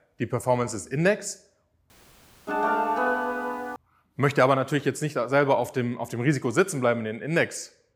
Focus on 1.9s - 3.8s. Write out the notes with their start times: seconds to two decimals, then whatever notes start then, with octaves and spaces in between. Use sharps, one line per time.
2.47 G#3 D4 F#5 A5
2.63 A3 D5 F5
2.96 B3 B4 F#5 G#5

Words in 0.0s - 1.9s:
die Performance des Index,